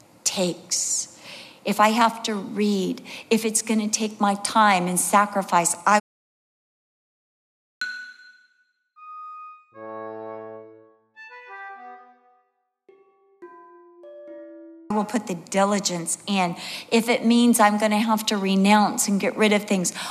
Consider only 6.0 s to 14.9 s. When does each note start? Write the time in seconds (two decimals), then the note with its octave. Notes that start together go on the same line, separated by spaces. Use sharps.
7.81 F#6
8.97 D#6
9.75 A2 C#5
11.16 A5
11.30 B4
11.49 G4
11.75 B3
12.89 G4
13.42 F4
14.03 D5
14.28 E4